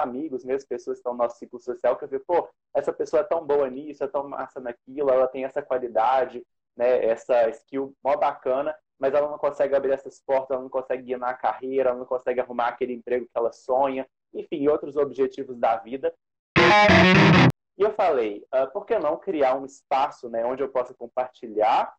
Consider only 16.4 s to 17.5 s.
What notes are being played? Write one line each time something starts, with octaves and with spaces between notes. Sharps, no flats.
F#3 F4 B4
D#5 G#5
F#2 F#3 E4 F4
F#3
D#3 E3 G3
C3 E3 F#3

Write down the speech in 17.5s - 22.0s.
E eu falei, uh, por que não criar um espaço né, onde eu possa compartilhar